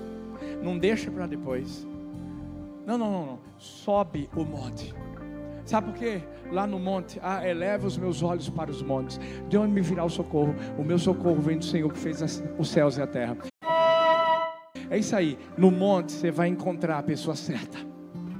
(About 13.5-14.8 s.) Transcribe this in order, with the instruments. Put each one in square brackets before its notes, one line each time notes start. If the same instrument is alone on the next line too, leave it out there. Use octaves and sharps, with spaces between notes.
[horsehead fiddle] E5 B5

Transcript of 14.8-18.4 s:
É isso aí. No monte você vai encontrar a pessoa certa.